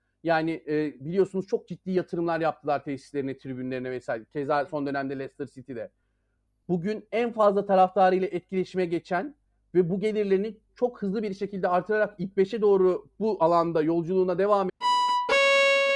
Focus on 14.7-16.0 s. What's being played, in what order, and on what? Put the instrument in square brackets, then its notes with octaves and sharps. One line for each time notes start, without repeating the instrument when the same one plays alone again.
[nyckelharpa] B5
C#5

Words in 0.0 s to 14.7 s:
Yani e, biliyorsunuz çok ciddi yatırımlar yaptılar tesislerine, tribünlerine vesaire. Keza son dönemde Leicester City'de. Bugün en fazla taraftarıyla etkileşime geçen ve bu gelirlerini çok hızlı bir şekilde artırarak ilk 5'e doğru bu alanda yolculuğuna devam